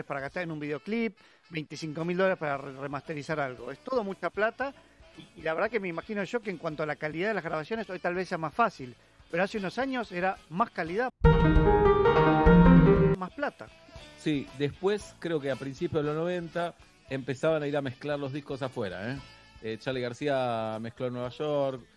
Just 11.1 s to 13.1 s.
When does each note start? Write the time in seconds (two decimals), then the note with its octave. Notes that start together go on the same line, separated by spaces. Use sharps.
11.24 D#3 A#4
11.32 C#3
11.40 D#3 D#4
11.55 C#3
11.66 G#3
11.85 D#3 G4
12.05 C#3 A#4
12.16 D#3
12.26 D#4
12.46 F3 A#4
12.65 F3 C4
12.76 D#3
12.86 G3
12.96 D#3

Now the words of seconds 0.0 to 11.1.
para gastar en un videoclip, 25 mil dólares para re- remasterizar algo. Es todo mucha plata y, y la verdad que me imagino yo que en cuanto a la calidad de las grabaciones hoy tal vez sea más fácil. Pero hace unos años era más calidad,